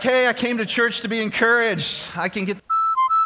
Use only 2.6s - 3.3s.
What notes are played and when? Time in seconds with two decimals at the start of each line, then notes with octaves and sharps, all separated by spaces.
2.70 E6
2.96 C6
3.09 E6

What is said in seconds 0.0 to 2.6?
hey, I came to church to be encouraged. I can get